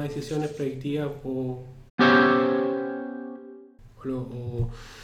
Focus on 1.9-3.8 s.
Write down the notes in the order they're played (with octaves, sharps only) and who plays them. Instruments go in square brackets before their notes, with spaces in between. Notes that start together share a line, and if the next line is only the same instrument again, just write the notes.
[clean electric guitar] B3 C#4 G4 C5 C#5 E5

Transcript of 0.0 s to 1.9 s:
de decisiones predictivas o, o